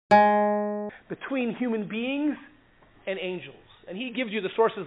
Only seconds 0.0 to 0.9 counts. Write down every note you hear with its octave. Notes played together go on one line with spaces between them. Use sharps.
G#3